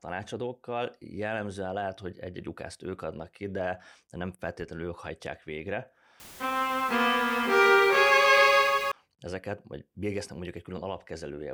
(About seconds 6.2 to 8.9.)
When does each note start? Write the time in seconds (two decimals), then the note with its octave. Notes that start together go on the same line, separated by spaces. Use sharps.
6.41 C4
6.90 A#3 B3
7.48 G4 A#4
7.92 G#4 C#5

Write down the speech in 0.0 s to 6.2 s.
tanácsadókkal, jellemzően lehet, hogy egy-egy ukázt ők adnak ki, de nem feltétlenül ők hajtják végre